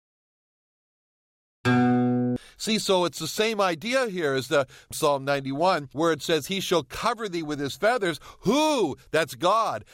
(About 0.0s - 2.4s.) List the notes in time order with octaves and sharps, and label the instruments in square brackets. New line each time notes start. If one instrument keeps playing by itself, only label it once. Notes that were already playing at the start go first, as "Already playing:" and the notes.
[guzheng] B2